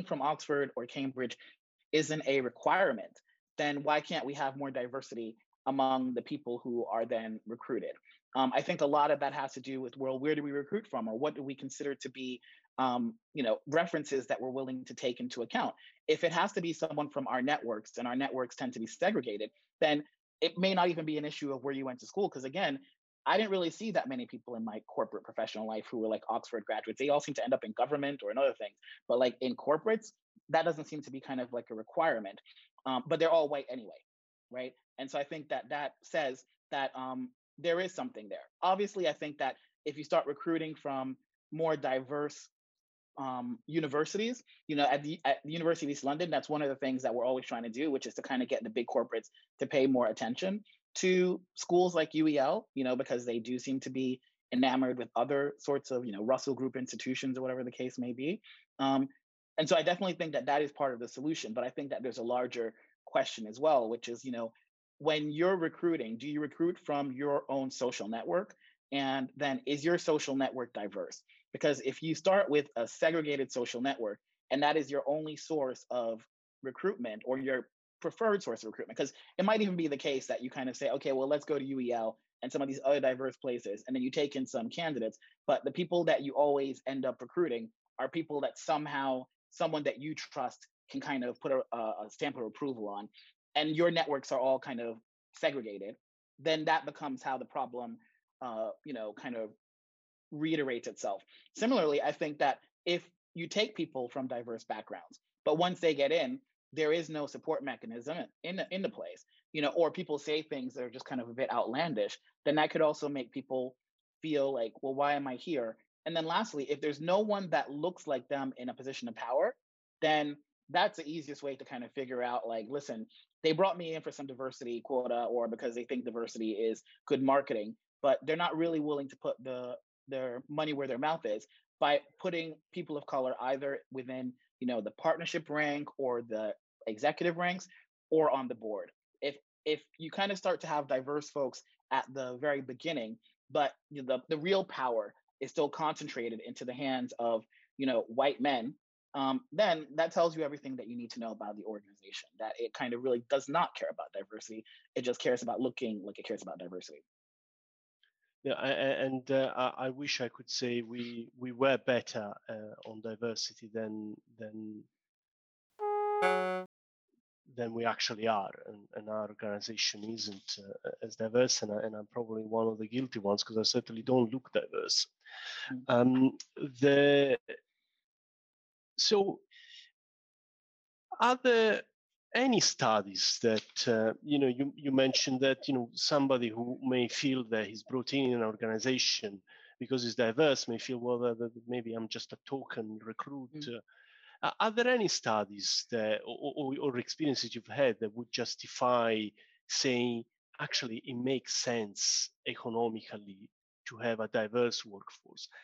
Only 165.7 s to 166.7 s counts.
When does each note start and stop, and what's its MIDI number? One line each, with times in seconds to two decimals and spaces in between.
165.81 166.46 68
166.22 166.60 54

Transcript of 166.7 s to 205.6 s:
than we actually are and, and our organization isn't uh, as diverse and, I, and i'm probably one of the guilty ones because i certainly don't look diverse. Mm-hmm. um, the so are there any studies that uh, you know you, you mentioned that you know somebody who may feel that he's brought in an organization because he's diverse may feel well that, that maybe i'm just a token recruit mm-hmm. uh, are there any studies that or, or, or, experiences you've had that would justify saying actually it makes sense economically to have a diverse workforce